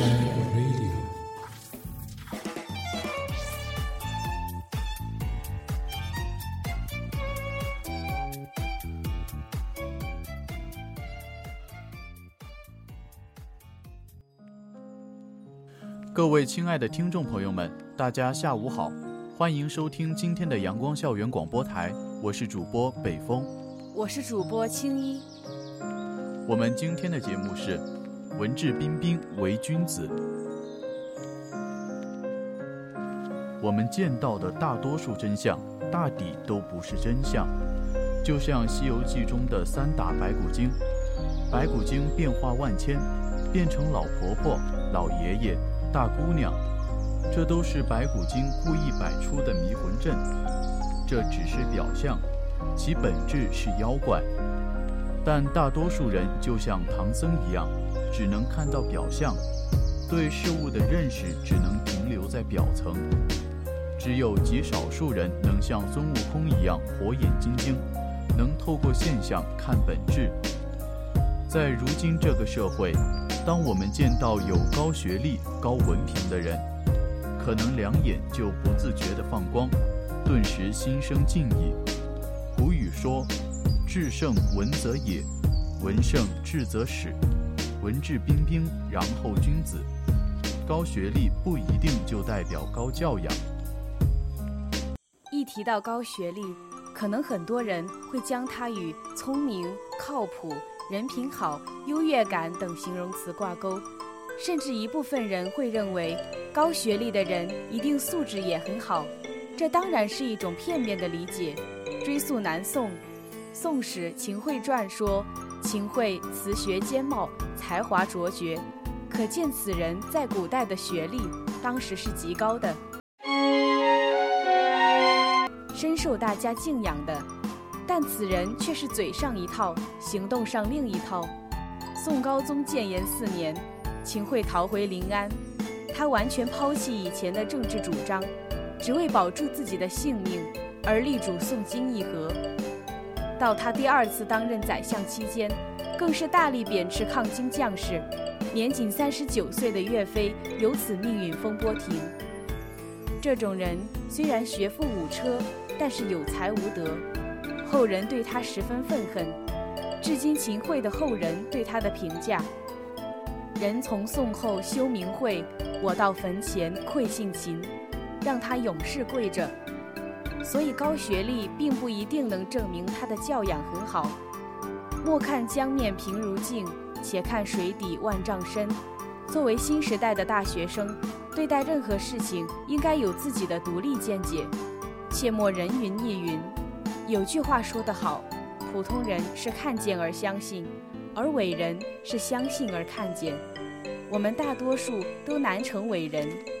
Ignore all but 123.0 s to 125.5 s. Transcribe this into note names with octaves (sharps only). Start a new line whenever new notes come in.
C#4 G#4 C#6
C6
A#5
F#5
C4 F#4
A#5
C6